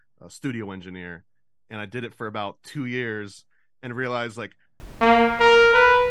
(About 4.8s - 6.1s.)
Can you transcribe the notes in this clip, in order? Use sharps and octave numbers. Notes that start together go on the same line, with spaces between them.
A#3
A#4
B4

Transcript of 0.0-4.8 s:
uh, studio engineer. And I did it for about two years and realized like,